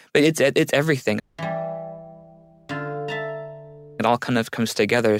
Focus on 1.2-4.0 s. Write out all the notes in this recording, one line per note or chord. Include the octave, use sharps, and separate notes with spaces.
E3 G3
D3 F4
E5 A5 A#5